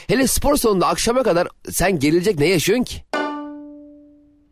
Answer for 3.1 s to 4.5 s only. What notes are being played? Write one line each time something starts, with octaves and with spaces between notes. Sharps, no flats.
D4 D5